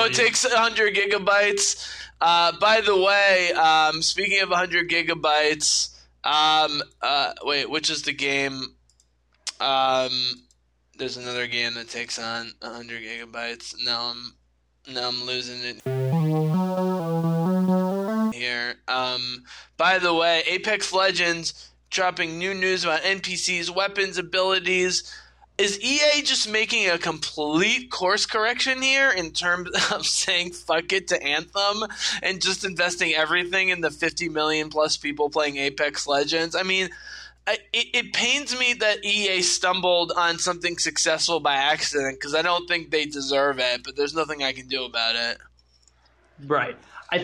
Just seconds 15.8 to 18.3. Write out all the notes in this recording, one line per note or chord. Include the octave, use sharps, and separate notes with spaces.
C3
E3
D#3
F#3
F#3
E3
E3
F#3
F#3
G3
A3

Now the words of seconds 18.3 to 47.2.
here. Um, by the way, Apex Legends dropping new news about NPCs, weapons, abilities. Is EA just making a complete course correction here in terms of saying fuck it to Anthem and just investing everything in the 50 million plus people playing Apex Legends? I mean, I, it, it pains me that EA stumbled on something successful by accident because I don't think they deserve it, but there's nothing I can do about it. Right. I